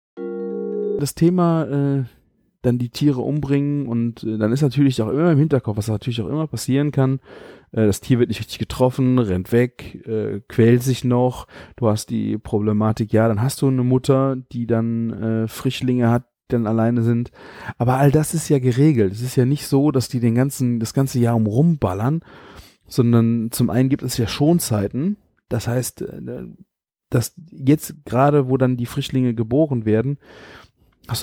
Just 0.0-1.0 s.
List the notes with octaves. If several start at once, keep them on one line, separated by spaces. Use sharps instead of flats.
G3 C#4 F4 A#4
A#4
G#4
G#4
G4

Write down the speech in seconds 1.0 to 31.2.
das Thema, äh, dann die Tiere umbringen und äh, dann ist natürlich auch immer im Hinterkopf, was natürlich auch immer passieren kann. Äh, das Tier wird nicht richtig getroffen, rennt weg, äh, quält sich noch. Du hast die Problematik, ja, dann hast du eine Mutter, die dann äh, Frischlinge hat, dann alleine sind. Aber all das ist ja geregelt. Es ist ja nicht so, dass die den ganzen, das ganze Jahr um rumballern, sondern zum einen gibt es ja Schonzeiten. Das heißt, äh, dass jetzt gerade, wo dann die Frischlinge geboren werden, hast